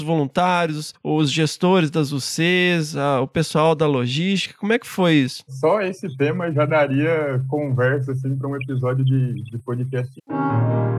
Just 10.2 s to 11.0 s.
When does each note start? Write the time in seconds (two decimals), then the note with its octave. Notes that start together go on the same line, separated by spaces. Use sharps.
10.30 C3 D#3 C#4
10.50 A#2 C#3
10.60 G#3
10.70 G3 A#3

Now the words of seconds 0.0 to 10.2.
voluntários, os gestores das UCs, ah, o pessoal da como é que foi isso? Só esse tema já daria conversa assim para um episódio de, de podcast